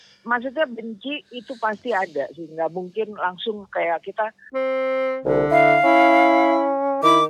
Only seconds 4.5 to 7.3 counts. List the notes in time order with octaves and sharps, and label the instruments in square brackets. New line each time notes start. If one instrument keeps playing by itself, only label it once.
[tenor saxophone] C4
[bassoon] C2 [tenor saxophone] D3
[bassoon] E4 [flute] F5
[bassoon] C#4 [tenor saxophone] E4
[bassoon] D#3 [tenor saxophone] E4 [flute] D6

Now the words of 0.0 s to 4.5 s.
maksudnya benci itu pasti ada sih. Nggak mungkin langsung kayak kita